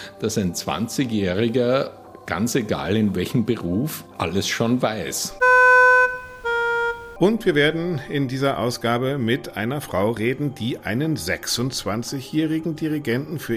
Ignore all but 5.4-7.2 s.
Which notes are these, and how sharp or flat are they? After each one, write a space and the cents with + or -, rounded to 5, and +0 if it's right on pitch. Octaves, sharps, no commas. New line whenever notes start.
B4 +35
A#4 +10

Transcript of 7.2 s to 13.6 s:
Und wir werden in dieser Ausgabe mit einer Frau reden, die einen 26-jährigen Dirigenten für